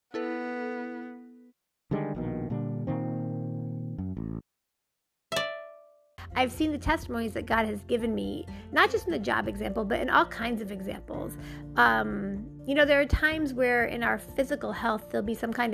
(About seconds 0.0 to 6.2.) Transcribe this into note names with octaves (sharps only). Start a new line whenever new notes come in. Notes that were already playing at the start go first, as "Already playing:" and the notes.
B3 E4 A4 B4
D3 D#3 G3 G#3
A#1 B2 D#3
A#2 D3 G3 D4
A#2 D#3 C4
F#2
A1
D5 E5